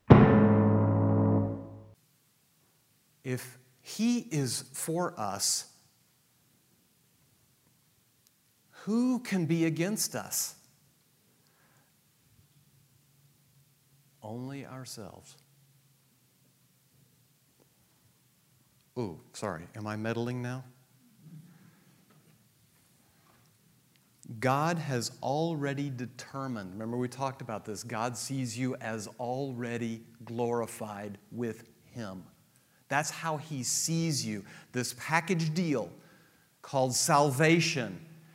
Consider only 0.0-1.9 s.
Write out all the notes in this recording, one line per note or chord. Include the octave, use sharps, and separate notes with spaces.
A1 G#2 G#3 A3